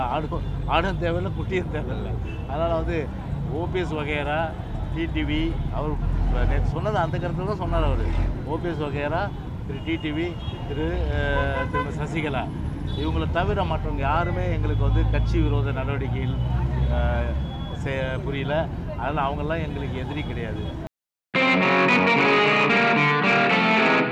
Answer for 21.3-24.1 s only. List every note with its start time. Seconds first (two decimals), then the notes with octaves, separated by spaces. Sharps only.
21.35 F#2 C4 C5
21.62 C#3 F#3
21.89 F#2 B3 B4
22.07 A#3 A#4
22.16 C#3 F#3
22.25 G#3 G#4
22.43 D3
22.69 G3 A#3
22.96 D3
23.24 G3 A#3
23.50 F2 A3 A4
23.77 C3 E3 G#3